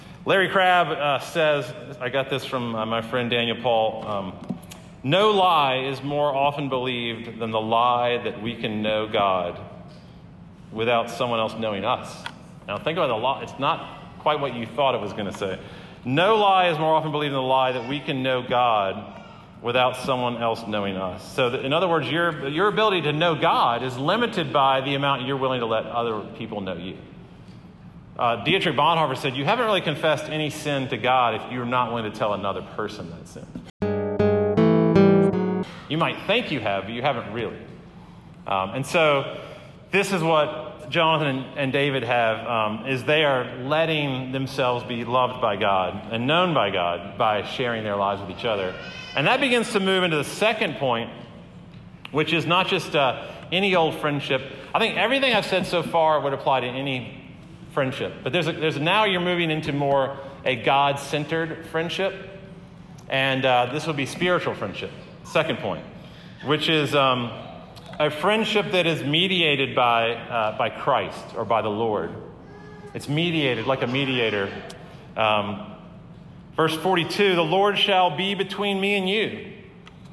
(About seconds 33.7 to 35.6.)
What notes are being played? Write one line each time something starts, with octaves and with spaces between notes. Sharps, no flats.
G2 G#3
G2 G#3
E3 A3
G#2 G3
F#3 G#3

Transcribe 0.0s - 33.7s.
Larry Crabb uh, says, I got this from uh, my friend Daniel Paul. Um, no lie is more often believed than the lie that we can know God without someone else knowing us. Now, think about the lie. It's not quite what you thought it was going to say. No lie is more often believed than the lie that we can know God without someone else knowing us. So, in other words, your, your ability to know God is limited by the amount you're willing to let other people know you. Uh, Dietrich Bonhoeffer said, You haven't really confessed any sin to God if you're not willing to tell another person that sin.